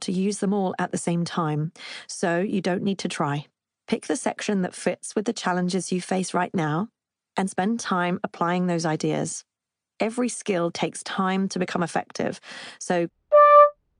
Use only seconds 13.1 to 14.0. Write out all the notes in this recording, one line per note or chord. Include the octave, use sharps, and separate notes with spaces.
D5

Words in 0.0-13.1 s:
to use them all at the same time, so you don't need to try. Pick the section that fits with the challenges you face right now and spend time applying those ideas. Every skill takes time to become effective, so